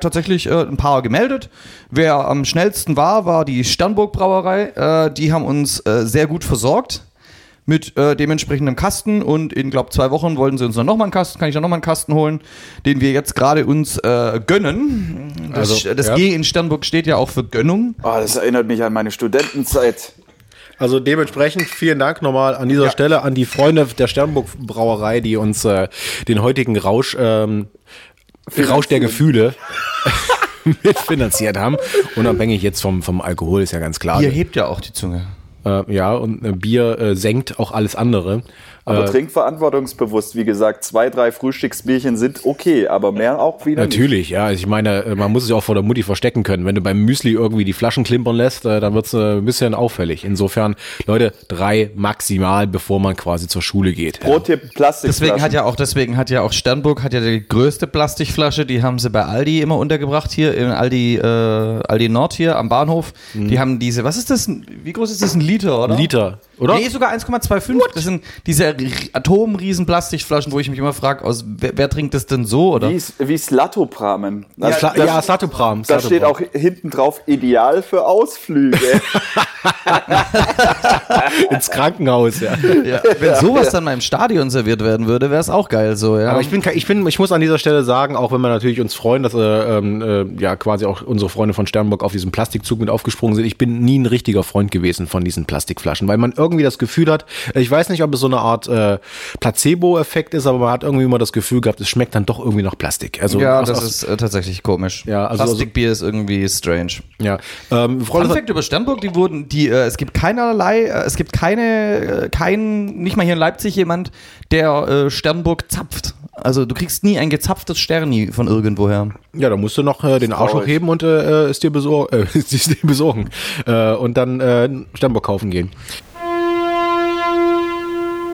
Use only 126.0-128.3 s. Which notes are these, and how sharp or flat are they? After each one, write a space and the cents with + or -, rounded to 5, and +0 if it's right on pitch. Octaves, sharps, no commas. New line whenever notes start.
F4 -30